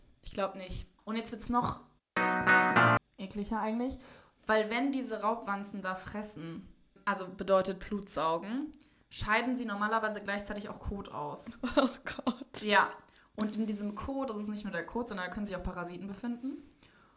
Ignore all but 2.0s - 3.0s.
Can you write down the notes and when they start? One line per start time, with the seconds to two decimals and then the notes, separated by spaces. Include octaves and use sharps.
2.16 F#3 B3 D#4
2.47 F#3 B3 D#4
2.76 A#2 F3 A3 D4